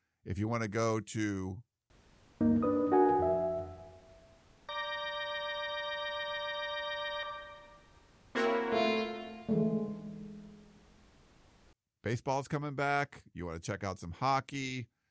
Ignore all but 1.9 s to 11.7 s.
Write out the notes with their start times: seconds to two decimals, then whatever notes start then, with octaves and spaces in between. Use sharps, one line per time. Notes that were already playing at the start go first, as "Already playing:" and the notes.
2.41 D2 G2 A#3 D#4
2.63 D4 B4 D#6
2.91 D4 F#4 A#4 F#5 G#5
3.19 F2 E5
4.69 D5 A#5 D6 G6 A#6
8.35 A#3 C4 E4 F#4 A#4 C#5
8.72 A3 F4
9.49 E3 G#3 A3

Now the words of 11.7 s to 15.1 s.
baseball's coming back you want to check out some hockey